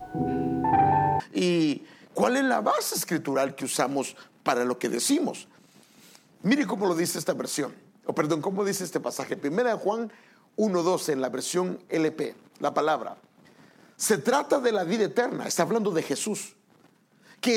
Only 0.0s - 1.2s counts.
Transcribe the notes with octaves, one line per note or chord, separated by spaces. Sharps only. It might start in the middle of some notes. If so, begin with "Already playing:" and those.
Already playing: F#5
E2 C3 E3
A5
G2 D3 G5
A5